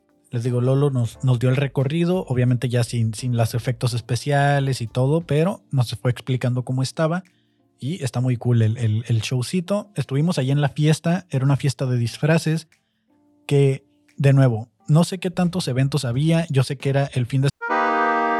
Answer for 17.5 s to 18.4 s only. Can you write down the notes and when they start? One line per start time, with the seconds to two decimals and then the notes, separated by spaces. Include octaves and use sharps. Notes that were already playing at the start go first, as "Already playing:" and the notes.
17.62 A#4
17.69 A#3 D#4 G4 B4